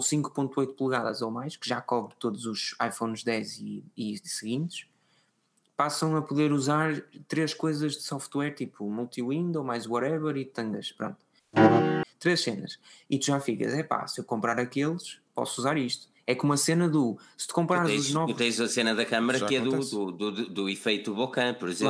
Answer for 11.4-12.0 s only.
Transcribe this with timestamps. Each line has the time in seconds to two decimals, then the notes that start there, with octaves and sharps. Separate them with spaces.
11.56 A2 D#3 F#3 A#3
11.68 A#2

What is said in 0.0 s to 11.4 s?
5.8 polegadas ou mais, que já cobre todos os iPhones 10 e, e seguintes, passam a poder usar três coisas de software, tipo multi-window, mais whatever e tangas, pronto.